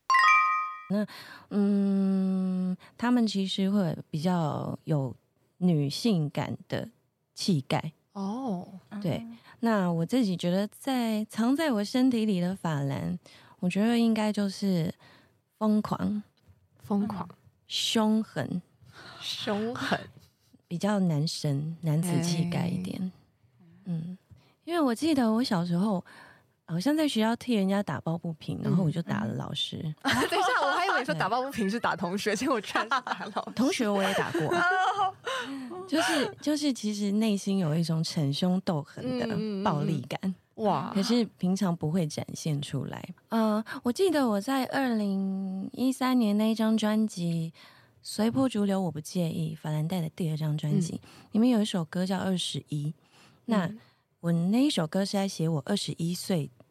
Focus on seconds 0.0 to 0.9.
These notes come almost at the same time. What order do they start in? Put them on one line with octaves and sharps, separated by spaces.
C6 B6 A#6 D#6 D7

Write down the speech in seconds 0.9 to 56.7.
那嗯，他们其实会比较有女性感的气概哦。对，那我自己觉得，在藏在我身体里的法兰。我觉得应该就是疯狂、疯狂、凶狠、凶狠，比较男神、男子气概一点。嗯，因为我记得我小时候好像在学校替人家打抱不平，然后我就打了老师。嗯。嗯啊、等一下，我还以为你说打抱不平是打同学，结果全是打老师。同学我也打过，就 是就是，其实内心有一种逞凶斗狠的暴力感。哇！可是平常不会展现出来。呃，我记得我在二零一三年那一张专辑《随波逐流》，我不介意。法兰黛的第二张专辑、嗯、里面有一首歌叫《二十一》，那、嗯、我那一首歌是在写我二十一岁